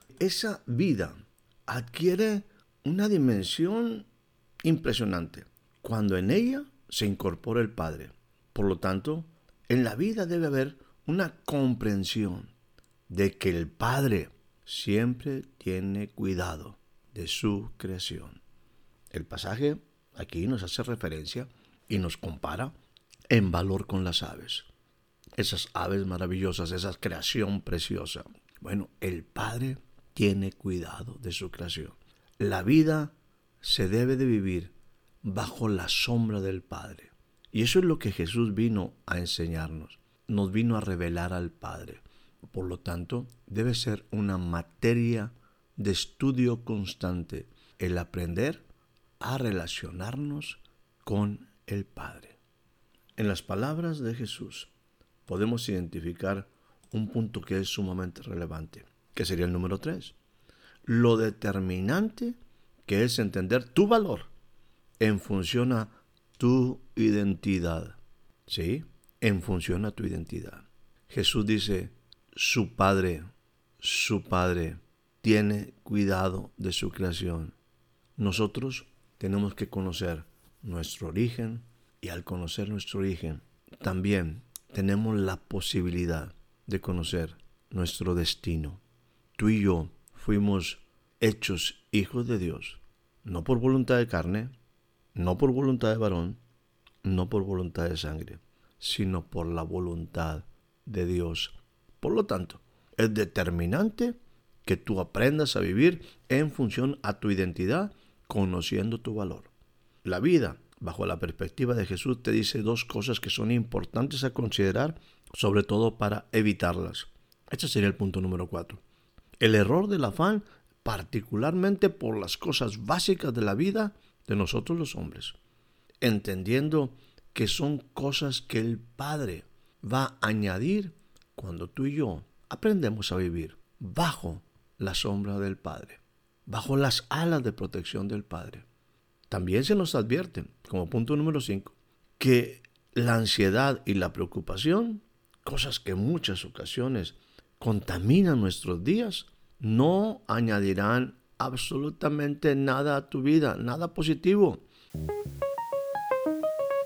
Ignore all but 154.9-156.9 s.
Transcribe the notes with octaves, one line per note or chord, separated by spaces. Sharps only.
D#2
G#4
C#2
C#5
A#5
C#5
G#5
C5
D#4
D#5
C#5
C#5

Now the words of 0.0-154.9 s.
esa vida adquiere una dimensión impresionante cuando en ella se incorpora el Padre. Por lo tanto, en la vida debe haber una comprensión de que el Padre siempre tiene cuidado de su creación. El pasaje aquí nos hace referencia y nos compara en valor con las aves. Esas aves maravillosas, esa creación preciosa. Bueno, el Padre tiene cuidado de su creación. La vida se debe de vivir bajo la sombra del Padre. Y eso es lo que Jesús vino a enseñarnos. Nos vino a revelar al Padre. Por lo tanto, debe ser una materia de estudio constante el aprender a relacionarnos con el Padre. En las palabras de Jesús podemos identificar un punto que es sumamente relevante, que sería el número 3. Lo determinante que es entender tu valor en función a tu identidad. ¿Sí? En función a tu identidad. Jesús dice, su Padre, su Padre tiene cuidado de su creación. Nosotros tenemos que conocer nuestro origen y al conocer nuestro origen también tenemos la posibilidad de conocer nuestro destino. Tú y yo fuimos hechos hijos de Dios, no por voluntad de carne, no por voluntad de varón, no por voluntad de sangre, sino por la voluntad de Dios. Por lo tanto, es determinante que tú aprendas a vivir en función a tu identidad, conociendo tu valor. La vida, bajo la perspectiva de Jesús, te dice dos cosas que son importantes a considerar, sobre todo para evitarlas. Este sería el punto número cuatro. El error del afán, particularmente por las cosas básicas de la vida de nosotros los hombres, entendiendo que son cosas que el Padre va a añadir cuando tú y yo aprendemos a vivir bajo la sombra del Padre, bajo las alas de protección del Padre. También se nos advierte, como punto número 5, que la ansiedad y la preocupación, cosas que en muchas ocasiones contaminan nuestros días, no añadirán absolutamente nada a tu vida, nada positivo.